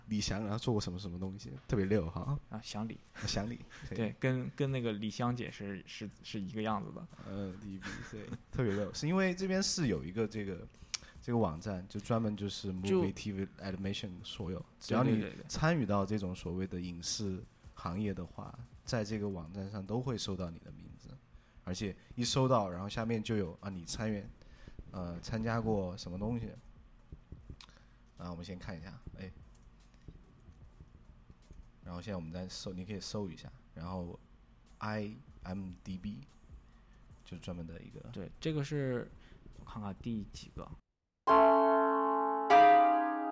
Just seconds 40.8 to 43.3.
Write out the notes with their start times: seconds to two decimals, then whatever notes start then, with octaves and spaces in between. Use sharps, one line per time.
41.27 A3 C#4 C6
42.50 D#4 G4 G#4 F5 B5